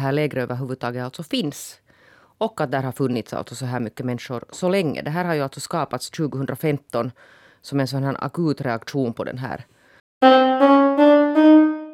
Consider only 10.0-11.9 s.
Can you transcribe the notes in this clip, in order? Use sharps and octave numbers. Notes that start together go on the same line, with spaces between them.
C4
C#4
D4
D#4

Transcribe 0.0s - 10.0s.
här lägret överhuvudtaget alltså finns. Och att där har funnits alltså så här mycket människor så länge. Det här har ju alltså skapats 2015 som en sån här akut reaktion på den här